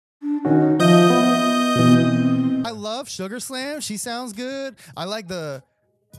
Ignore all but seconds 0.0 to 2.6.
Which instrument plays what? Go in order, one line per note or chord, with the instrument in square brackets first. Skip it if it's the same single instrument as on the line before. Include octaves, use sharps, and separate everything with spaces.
[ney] D4
[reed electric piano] D#3 C#4 F#4 [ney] D#4
[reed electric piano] F3 [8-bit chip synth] D#5 D#6 G6 [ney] E5
[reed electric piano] B3
[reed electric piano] B2 E3 [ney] B3
[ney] C4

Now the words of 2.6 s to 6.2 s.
I love Sugar Slam. She sounds good. I like the